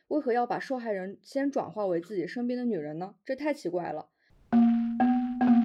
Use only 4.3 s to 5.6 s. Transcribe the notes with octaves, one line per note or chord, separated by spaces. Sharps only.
A#3
B3
B3
A#3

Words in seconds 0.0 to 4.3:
为何要把受害人先转化为自己身边的女人呢？这太奇怪了。